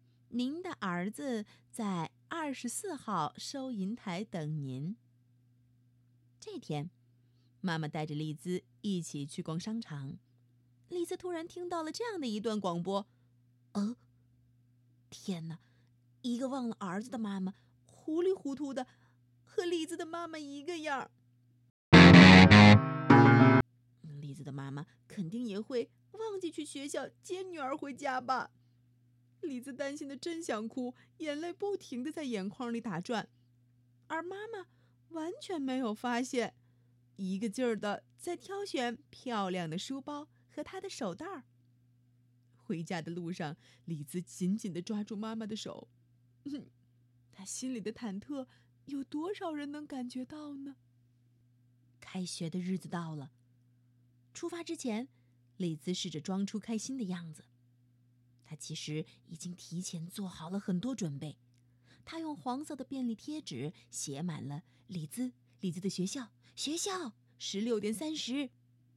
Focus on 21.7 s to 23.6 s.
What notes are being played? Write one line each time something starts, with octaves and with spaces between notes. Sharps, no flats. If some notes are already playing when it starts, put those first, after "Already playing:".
F2 C3 D#3
F2
F#2
G#2
A#2 C#3
A#2
C3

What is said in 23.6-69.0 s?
栗子的妈妈肯定也会忘记去学校接女儿回家吧？栗子担心的真想哭，眼泪不停的在眼眶里打转，而妈妈完全没有发现，一个劲儿的在挑选漂亮的书包和她的手袋儿。回家的路上，李子紧紧的抓住妈妈的手，他心里的忐忑，有多少人能感觉到呢？开学的日子到了。出发之前，李兹试着装出开心的样子。他其实已经提前做好了很多准备。他用黄色的便利贴纸写满了李子、李子的学校、学校十六点三十。